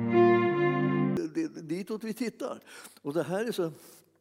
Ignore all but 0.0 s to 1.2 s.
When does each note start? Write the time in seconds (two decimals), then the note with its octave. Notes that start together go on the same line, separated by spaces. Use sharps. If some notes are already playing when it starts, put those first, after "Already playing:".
Already playing: A#2 G3 A#3
0.11 F4
0.54 D3 G3 C4 F4